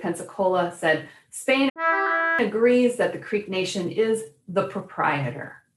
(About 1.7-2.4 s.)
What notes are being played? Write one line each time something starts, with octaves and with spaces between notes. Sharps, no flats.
E4
G4
E4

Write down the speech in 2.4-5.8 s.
agrees that the Creek nation is the proprietor